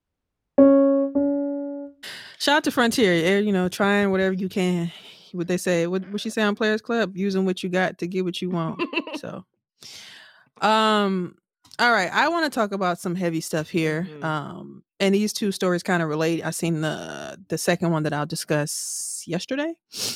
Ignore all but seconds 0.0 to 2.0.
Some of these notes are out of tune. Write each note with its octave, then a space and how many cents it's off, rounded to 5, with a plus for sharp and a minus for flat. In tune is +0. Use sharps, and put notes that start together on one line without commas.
C#4 -10
C#4 +40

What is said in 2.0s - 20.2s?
Shout out to Frontier. You know, trying whatever you can. What they say, what what she say on Players Club, using what you got to get what you want. so um all right, I want to talk about some heavy stuff here. Mhm. Um and these two stories kind of relate. I seen the the second one that I'll discuss yesterday.